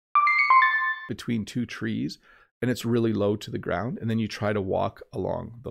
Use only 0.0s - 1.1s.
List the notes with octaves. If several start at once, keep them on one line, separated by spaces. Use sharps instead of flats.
D6
C7
C#7
C6
A6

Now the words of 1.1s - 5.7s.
between two trees and it's really low to the ground, and then you try to walk along the